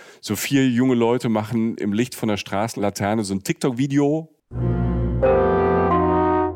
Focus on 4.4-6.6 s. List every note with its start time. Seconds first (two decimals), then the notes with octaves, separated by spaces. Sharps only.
4.53 B1 A#2 F3
5.23 F2 A3 B3 G4 A#4 C5
5.90 D#4 F#4 F5 C6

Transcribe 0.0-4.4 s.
So vier junge Leute machen im Licht von der Straßenlaterne so ein TikTok-Video.